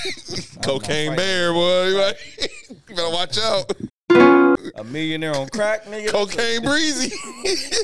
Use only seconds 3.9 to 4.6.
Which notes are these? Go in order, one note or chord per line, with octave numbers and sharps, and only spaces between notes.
F4
B3
C#4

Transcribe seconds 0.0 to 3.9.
Cocaine bear, boy. You you better watch out.